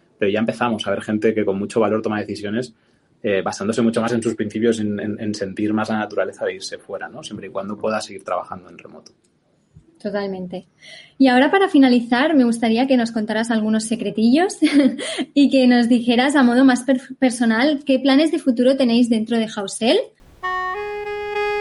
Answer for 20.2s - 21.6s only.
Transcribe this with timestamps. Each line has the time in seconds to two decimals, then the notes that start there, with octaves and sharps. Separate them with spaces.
20.44 F#4
20.75 G#4
21.05 G#4
21.35 G#4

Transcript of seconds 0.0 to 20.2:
pero ya empezamos a ver gente que con mucho valor toma decisiones eh, basándose mucho más en sus principios, en, en, sentir más la naturaleza de irse fuera, ¿no? siempre y cuando pueda seguir trabajando en remoto. Totalmente. Y ahora para finalizar, me gustaría que nos contaras algunos secretillos y que nos dijeras a modo más personal qué planes de futuro tenéis dentro de Housel,